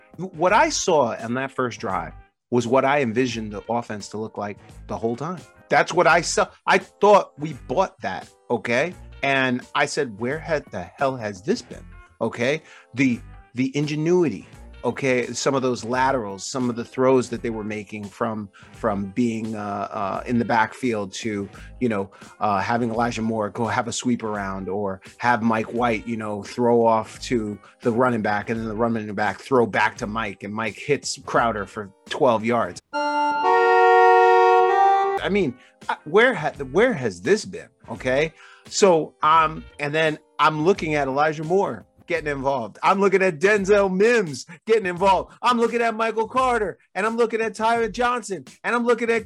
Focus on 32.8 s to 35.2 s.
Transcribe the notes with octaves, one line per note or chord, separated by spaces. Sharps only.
D4 F6
F#4 A#4
G4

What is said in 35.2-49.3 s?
I mean, where ha- where has this been? Okay, so um and then I'm looking at Elijah Moore getting involved. I'm looking at Denzel Mims getting involved. I'm looking at Michael Carter and I'm looking at Tyler Johnson and I'm looking at